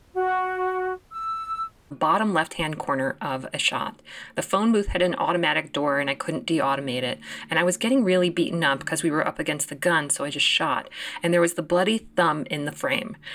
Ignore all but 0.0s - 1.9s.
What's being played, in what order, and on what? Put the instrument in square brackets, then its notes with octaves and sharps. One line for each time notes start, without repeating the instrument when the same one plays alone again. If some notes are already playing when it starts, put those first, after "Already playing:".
[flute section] F#4
E6